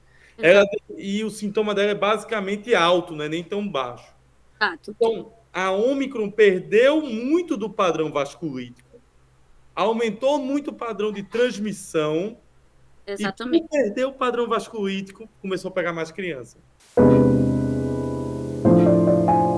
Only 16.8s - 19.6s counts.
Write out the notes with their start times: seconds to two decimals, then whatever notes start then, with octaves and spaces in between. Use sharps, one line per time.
16.97 E2 C3 G#3 D4 B4
18.64 A2 F3 A3 D4 C5
18.86 D5
19.07 D5
19.28 G#5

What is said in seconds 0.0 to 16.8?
Ela, e o sintoma dela é basicamente alto, não é nem tão baixo. Ah, então, a Omicron perdeu muito do padrão vasculítico aumentou muito o padrão de transmissão. Exatamente. E perdeu o padrão vasculítico, começou a pegar mais criança.